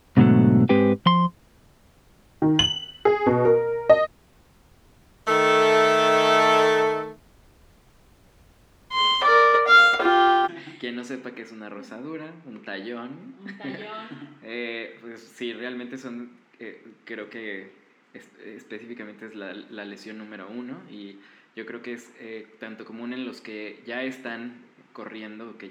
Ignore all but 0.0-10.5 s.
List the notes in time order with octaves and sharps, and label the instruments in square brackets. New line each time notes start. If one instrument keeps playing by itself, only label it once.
[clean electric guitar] G#2 B2 D3 D#3 F#3 A3
G#2 G#3 C4 G4 B4 G5
F3 C6
[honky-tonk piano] D#3
F#7
G#4
B2
A#4
D#5
[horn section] D#3 A3 A4
[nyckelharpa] C6
A#4 D5
F5
F4 G4